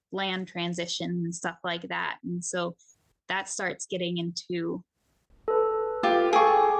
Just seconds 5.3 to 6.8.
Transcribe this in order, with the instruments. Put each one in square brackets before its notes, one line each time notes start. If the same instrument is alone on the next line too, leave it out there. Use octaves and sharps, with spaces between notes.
[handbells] A4 B4
[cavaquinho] F4 G4
[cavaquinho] G#4 C#6 [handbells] A4 G5 D6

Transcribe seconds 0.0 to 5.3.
land transition and stuff like that and so that starts getting into